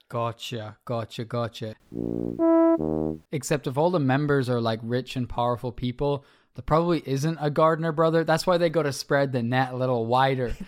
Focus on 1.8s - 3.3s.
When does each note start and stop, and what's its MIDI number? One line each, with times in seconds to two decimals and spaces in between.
1.92 2.33 34
2.39 2.78 64
2.78 3.10 39